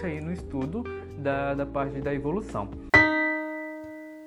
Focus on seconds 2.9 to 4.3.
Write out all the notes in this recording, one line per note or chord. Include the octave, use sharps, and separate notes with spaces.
D#4 B6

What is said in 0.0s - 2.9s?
aí no estudo da, da parte da evolução.